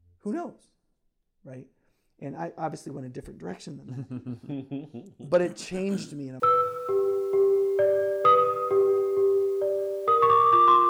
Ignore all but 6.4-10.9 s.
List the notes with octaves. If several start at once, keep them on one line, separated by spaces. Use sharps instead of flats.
B4 E6
G4
G4
D5
B4 D#6
G4
G4
D5
A#4 D#6
C#6
D6
F4 D6
C6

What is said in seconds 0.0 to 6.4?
Who knows, right? And I obviously went a different direction than that, but it changed me in a